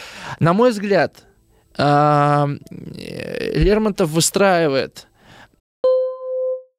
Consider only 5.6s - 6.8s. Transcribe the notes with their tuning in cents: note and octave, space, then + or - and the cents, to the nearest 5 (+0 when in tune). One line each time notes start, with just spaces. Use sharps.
C5 -30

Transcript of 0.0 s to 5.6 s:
На мой взгляд, а, Лермонтов выстраивает